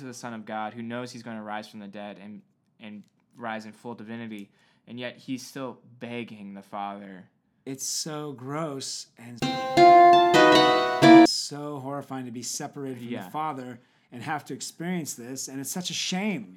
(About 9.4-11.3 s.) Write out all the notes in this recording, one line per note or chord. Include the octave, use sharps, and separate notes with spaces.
C4
F4
A5
D#4 F#4 B4 D#5
E5 F#5
A#3 E4 D5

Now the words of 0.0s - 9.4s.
the Son of God who knows he's going to rise from the dead and, and rise in full divinity. and yet he's still begging the Father. It's so gross and